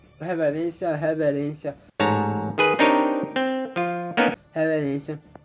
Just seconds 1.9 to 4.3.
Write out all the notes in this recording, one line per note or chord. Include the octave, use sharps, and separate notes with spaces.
A1 G#2 C#5 A5 A#5
D#3 G#4 B4
C4 D4 D#4 G4 A#4 C#5
C4
F3 F4
A#3 B3 C#4 D#4 A#4 B4